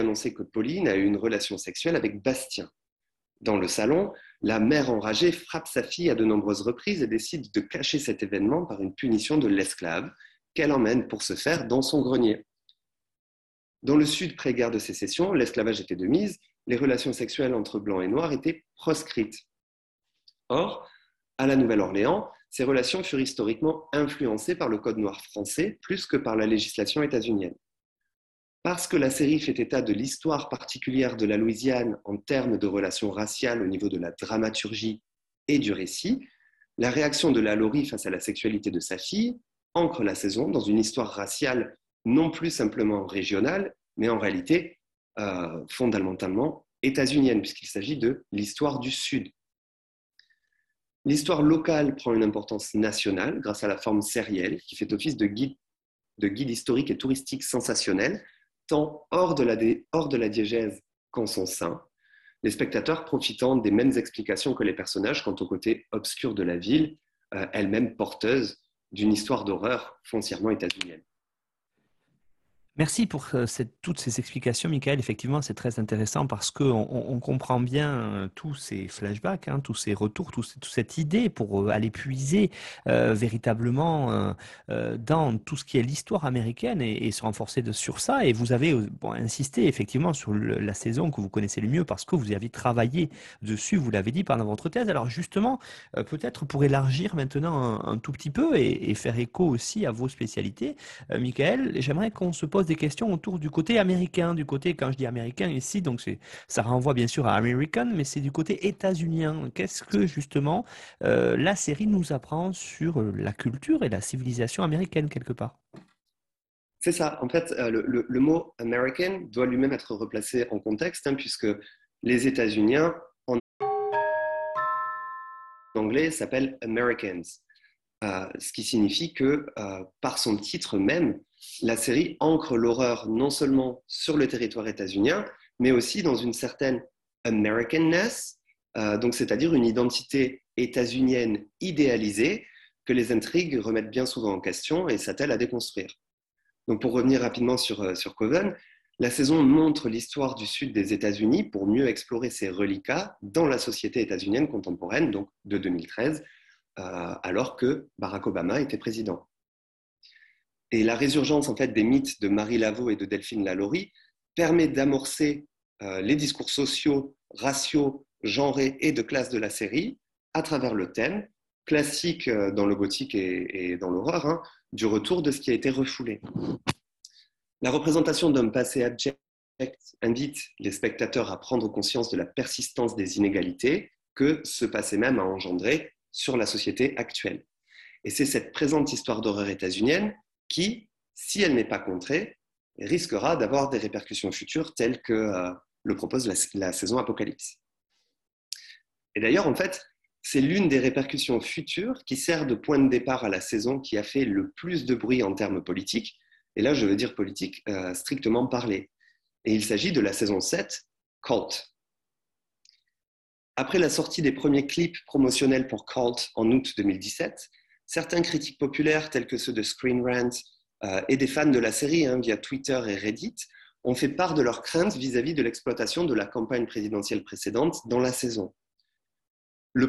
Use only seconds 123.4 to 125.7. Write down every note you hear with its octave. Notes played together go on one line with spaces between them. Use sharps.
G#4 G5
D#5 A#5 G#6
C6 E6 A6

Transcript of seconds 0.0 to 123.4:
annoncer que Pauline a eu une relation sexuelle avec Bastien. Dans le salon, la mère enragée frappe sa fille à de nombreuses reprises et décide de cacher cet événement par une punition de l'esclave qu'elle emmène pour se faire dans son grenier. Dans le sud pré-guerre de sécession, l'esclavage était de mise, les relations sexuelles entre blancs et noirs étaient proscrites. Or, à la Nouvelle-Orléans, ces relations furent historiquement influencées par le Code noir français plus que par la législation états-unienne. Parce que la série fait état de l'histoire particulière de la Louisiane en termes de relations raciales au niveau de la dramaturgie et du récit, la réaction de la Laurie face à la sexualité de sa fille ancre la saison dans une histoire raciale non plus simplement régionale, mais en réalité euh, fondamentalement états-unienne, puisqu'il s'agit de l'histoire du Sud. L'histoire locale prend une importance nationale grâce à la forme sérielle qui fait office de guide, de guide historique et touristique sensationnel tant hors de la, hors de la diégèse qu'en son sein, les spectateurs profitant des mêmes explications que les personnages quant au côté obscur de la ville, euh, elle-même porteuse d'une histoire d'horreur foncièrement états-unienne. Merci pour euh, toutes ces explications, Michael. Effectivement, c'est très intéressant parce qu'on on, comprend bien euh, tous ces flashbacks, hein, tous ces retours, toute cette idée pour euh, aller puiser véritablement dans tout ce qui est l'histoire américaine et, se renforcer sur ça. Et vous avez insisté effectivement sur la saison que vous connaissez le mieux parce que vous avez travaillé dessus, vous l'avez dit pendant votre thèse. Alors justement, peut-être pour élargir maintenant un, tout petit peu et, et, faire écho aussi à vos spécialités, Michael, j'aimerais qu'on se pose des questions autour du côté américain, du côté, quand je dis américain ici, donc ça renvoie bien sûr à American, mais c'est du côté états-unien. Qu'est-ce que justement euh, la série nous apprend sur euh, la culture et la civilisation américaine quelque part? C'est ça. En fait, euh, le, mot American doit lui-même être replacé en contexte, hein, puisque les États-Uniens, en